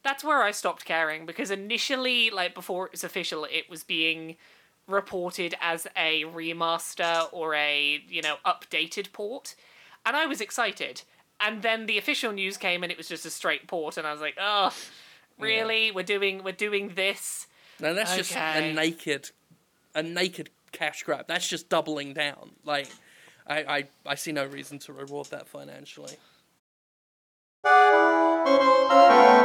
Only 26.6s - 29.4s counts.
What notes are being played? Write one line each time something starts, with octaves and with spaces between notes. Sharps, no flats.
G#4 D5 F#5
E4
C#4 C5 C6 C#6
C5 C6
C#4 F4 F5 A#5 C6 E6
A3 B3 A4 B4 G5 C#6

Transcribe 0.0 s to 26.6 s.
That's where I stopped caring because initially, like before it was official, it was being reported as a remaster or a you know updated port, and I was excited. And then the official news came, and it was just a straight port, and I was like, "Oh, really? We're doing we're doing this." No, that's just a naked, a naked cash grab. That's just doubling down. Like, I, I, I see no reason to reward that financially.